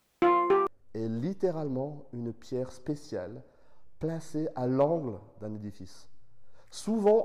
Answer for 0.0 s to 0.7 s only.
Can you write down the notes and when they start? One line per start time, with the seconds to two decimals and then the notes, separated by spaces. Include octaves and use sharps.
0.22 F4
0.50 G4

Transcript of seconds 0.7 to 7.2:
est littéralement une pierre spéciale placée à l'angle d'un édifice, souvent